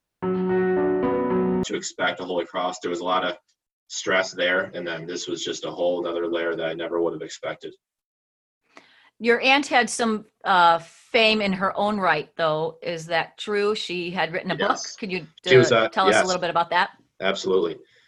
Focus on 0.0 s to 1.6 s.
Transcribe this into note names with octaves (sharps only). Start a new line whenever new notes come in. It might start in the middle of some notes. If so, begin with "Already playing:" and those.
F#3
F#4
D4
B3
F#3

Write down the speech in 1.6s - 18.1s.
to expect at Holy Cross. There was a lot of stress there. And then this was just a whole another layer that I never would have expected. Your aunt had some uh, fame in her own right, though. Is that true? She had written a book. Yes. Could you uh, uh, tell us a little bit about that? Absolutely.